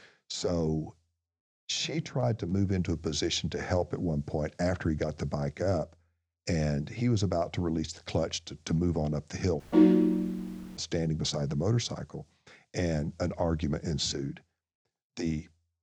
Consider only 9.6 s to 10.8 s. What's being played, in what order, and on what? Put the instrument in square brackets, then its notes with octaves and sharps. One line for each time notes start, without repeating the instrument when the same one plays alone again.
[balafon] F#3 A#3 D#4 F4 F#4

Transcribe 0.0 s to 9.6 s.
so she tried to move into a position to help at one point after he got the bike up and he was about to release the clutch to, to move on up the hill